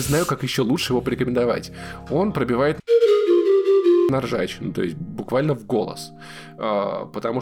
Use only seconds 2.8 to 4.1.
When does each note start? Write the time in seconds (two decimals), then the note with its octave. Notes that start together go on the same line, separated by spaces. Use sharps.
2.88 A#4
3.01 A#4
3.07 G#4
3.26 F4
3.45 G4
3.65 G4
3.84 F4